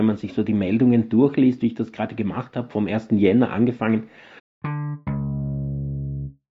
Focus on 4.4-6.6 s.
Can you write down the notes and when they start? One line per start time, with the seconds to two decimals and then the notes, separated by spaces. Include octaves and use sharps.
4.64 D3
5.07 C#2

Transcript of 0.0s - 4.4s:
Wenn man sich so die Meldungen durchliest, wie ich das gerade gemacht habe, vom 1. Jänner angefangen,